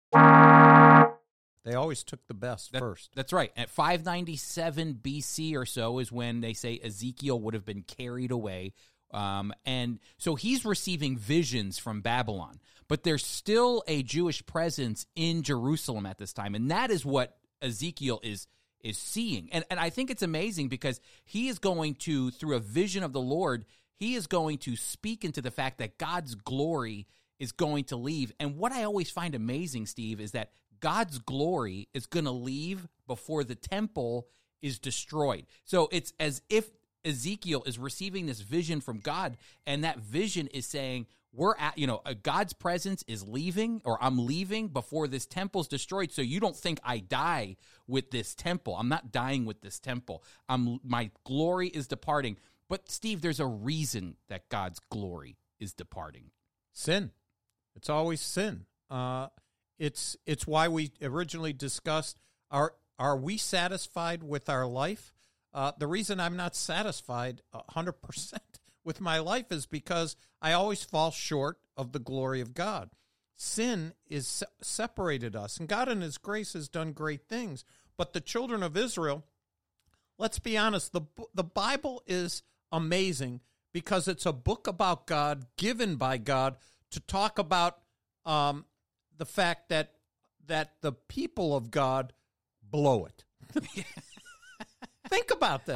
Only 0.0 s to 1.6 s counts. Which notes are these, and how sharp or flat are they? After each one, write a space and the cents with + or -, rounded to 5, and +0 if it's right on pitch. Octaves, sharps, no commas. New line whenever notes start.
D#3 +0 A#3 +20 C#4 +0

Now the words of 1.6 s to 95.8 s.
They always took the best first. that's right. At 597 BC or so is when they say Ezekiel would have been carried away. Um, and so he's receiving visions from Babylon, but there's still a Jewish presence in Jerusalem at this time. And that is what Ezekiel is is seeing. And and I think it's amazing because he is going to through a vision of the Lord, he is going to speak into the fact that God's glory is going to leave. And what I always find amazing, Steve, is that God's glory is going to leave before the temple is destroyed. So it's as if Ezekiel is receiving this vision from God, and that vision is saying, We're at, you know, uh, God's presence is leaving, or I'm leaving before this temple's destroyed. So you don't think I die with this temple. I'm not dying with this temple. I'm, my glory is departing. But Steve, there's a reason that God's glory is departing. Sin. It's always sin. Uh, it's it's why we originally discussed are are we satisfied with our life? Uh, the reason I'm not satisfied hundred percent with my life is because I always fall short of the glory of God. Sin is separated us, and God in His grace has done great things. But the children of Israel, let's be honest, the the Bible is amazing because it's a book about God given by God to talk about um, the fact that that the people of God blow it. Think about that.